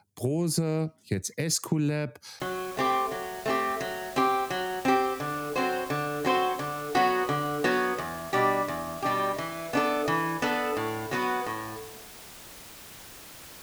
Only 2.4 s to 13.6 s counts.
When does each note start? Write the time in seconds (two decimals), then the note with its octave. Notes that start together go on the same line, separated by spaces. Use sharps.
2.41 F#3
2.77 A3 C4 G4
3.11 F#3
3.46 A3 C4 G4
3.81 F#3
4.16 C4 G4
4.50 F#3
4.85 C4 G4
5.20 D3
5.56 F#3 C4 F#4 C5
5.90 D3
6.25 F#3 C4 F#4 C5
6.59 D3
6.95 F#3 B3 F#4
7.29 D3
7.64 F#3 B3 F#4
7.98 E2
8.33 B2 G3 D4 G4
8.68 E2
9.02 B2 G3 D4 G4
9.38 E3
9.73 B3 D4 A4
10.08 E3
10.42 B3 D4 A4
10.77 A2
11.11 F#3 B3 F#4 B4
11.46 A2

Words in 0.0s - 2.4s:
Brose, jetzt Esculap,